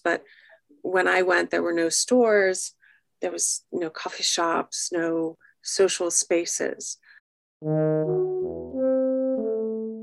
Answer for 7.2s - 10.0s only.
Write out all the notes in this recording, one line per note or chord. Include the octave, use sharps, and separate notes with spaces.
D#3
F#4
E2
C4
A3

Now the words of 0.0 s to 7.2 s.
but when I went, there were no stores, there was no coffee shops, no social spaces.